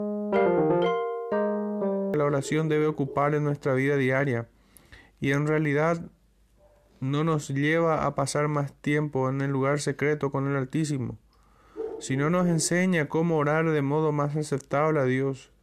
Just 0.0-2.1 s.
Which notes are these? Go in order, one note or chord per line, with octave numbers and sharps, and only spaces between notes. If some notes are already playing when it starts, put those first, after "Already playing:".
Already playing: G#3
G3 G4 A#4 F5
F3
D#3
F3
A#4 F5 C6
G#3 D#5 A#5 D6 G6
G3 C5 G5 D6